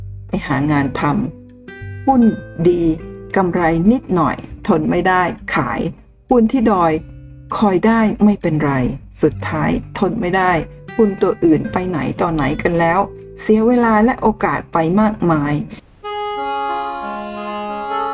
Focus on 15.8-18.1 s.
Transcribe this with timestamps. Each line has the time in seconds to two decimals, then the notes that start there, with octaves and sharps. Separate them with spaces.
16.04 G#4
16.37 C#4
16.69 F4
17.02 G#3
17.36 G#4
17.69 C#4
17.90 A4